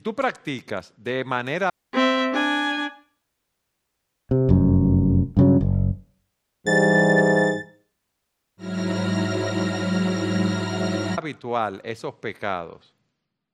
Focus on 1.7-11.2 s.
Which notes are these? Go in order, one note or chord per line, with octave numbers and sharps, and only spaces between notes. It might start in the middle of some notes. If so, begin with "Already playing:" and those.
C4 E5
D4 G#5
C3
F1 F#2
G2 C#3 F#3
F#1
G#2 E3 G3 A6
G#2 F#3 E4 F6 A#6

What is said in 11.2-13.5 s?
habitual esos pecados,